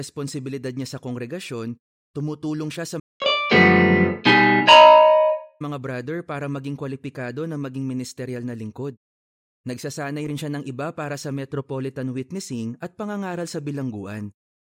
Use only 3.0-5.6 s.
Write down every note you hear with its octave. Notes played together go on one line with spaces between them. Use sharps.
C#5 D5
F#2 D3 F3 G3 A3 B3
B2 G3 D#4 G#5
C#5 D#5 A#5 B5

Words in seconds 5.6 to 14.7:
mga brother para maging kwalipikado na maging ministerial na lingkod. Nagsasanay rin siya ng iba para sa metropolitan witnessing at pangangaral sa bilangguan.